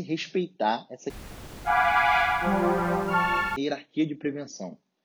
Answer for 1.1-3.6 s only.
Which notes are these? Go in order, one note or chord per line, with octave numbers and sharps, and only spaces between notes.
F5 F#5 G#5 B5 D6
F3 G3
A5 C#6 F6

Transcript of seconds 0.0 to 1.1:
respeitar essa